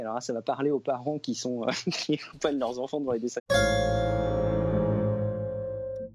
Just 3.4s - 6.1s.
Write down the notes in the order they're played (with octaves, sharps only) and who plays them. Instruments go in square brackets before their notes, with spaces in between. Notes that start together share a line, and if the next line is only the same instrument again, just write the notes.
[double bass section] A1 G#2 [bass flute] C5 [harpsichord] C#5 F5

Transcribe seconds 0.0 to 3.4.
Alors ça va parler aux parents qui sont qui accompagnent leurs enfants devant les dessins